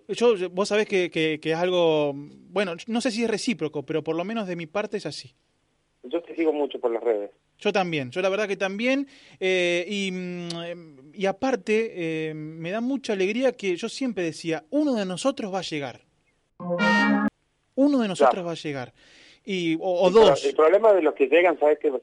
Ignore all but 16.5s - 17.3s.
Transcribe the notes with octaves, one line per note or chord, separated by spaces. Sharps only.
F3
G#3 A#4
C#4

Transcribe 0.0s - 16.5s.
Yo, vos sabés que, que- que es algo, bueno, no sé si es recíproco, pero por lo menos de mi parte es así. Yo te sigo mucho por las redes. Yo también, yo la verdad que también. eh, y, mm, y aparte, eh, me da mucha alegría que yo siempre decía, uno de nosotros va a llegar.